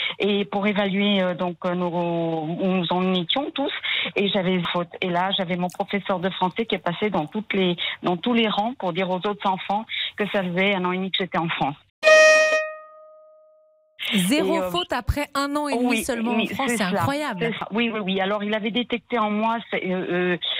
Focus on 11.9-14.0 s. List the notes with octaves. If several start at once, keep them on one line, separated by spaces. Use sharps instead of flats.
D#5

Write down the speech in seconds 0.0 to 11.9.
et pour évaluer euh, donc euh, nos, où nous en étions tous et j'avais une faute et là j'avais mon professeur de français qui est passé dans toutes les dans tous les rangs pour dire aux autres enfants que ça faisait un an et demi que j'étais en France.